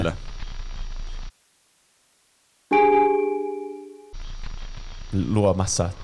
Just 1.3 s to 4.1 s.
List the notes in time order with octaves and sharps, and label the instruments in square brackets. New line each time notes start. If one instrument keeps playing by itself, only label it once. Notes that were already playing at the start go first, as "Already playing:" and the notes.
[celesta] D4 G4 G#4 G#5 D7